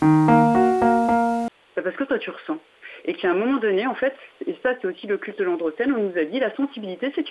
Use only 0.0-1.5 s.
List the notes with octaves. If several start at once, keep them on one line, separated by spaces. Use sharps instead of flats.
D#3
A#3
F#4
A#3
A#3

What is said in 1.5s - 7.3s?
Parce que toi, tu ressens. Et qu'à un moment donné, en fait, et ça, c'est aussi le culte de l'androcène, on nous a dit la sensibilité, c'est